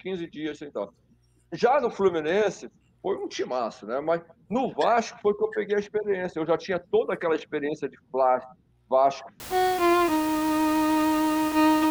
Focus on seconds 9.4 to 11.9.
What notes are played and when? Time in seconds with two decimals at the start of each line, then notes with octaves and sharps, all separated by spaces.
9.52 F#4
9.80 F4
10.10 D#4
11.53 D#4